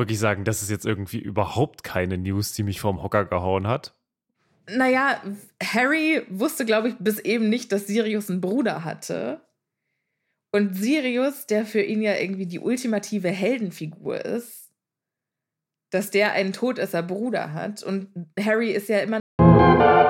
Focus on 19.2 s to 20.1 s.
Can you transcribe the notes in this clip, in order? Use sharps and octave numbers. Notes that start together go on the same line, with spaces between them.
E2 A#2 E3 G#4 C5
B3 F4 G#4 G5 C6
A4 D5 F5 F#5